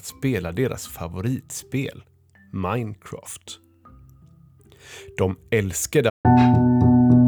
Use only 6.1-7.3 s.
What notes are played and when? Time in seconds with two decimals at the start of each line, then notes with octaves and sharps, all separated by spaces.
6.25 B2 F#5 A5
6.53 B2
6.81 B2
7.10 B2